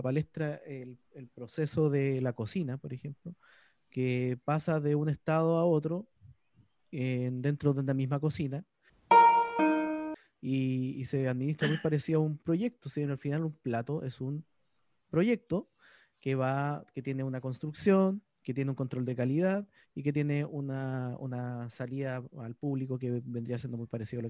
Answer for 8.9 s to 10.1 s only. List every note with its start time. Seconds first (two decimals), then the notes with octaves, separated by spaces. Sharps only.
9.11 A#4 A#5
9.59 D#4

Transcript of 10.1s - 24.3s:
y, se administra muy parecido a un proyecto. Si al final un plato es un proyecto que va, que tiene una construcción, que tiene un control de calidad y que tiene una, salida al público que vendría siendo muy parecido a lo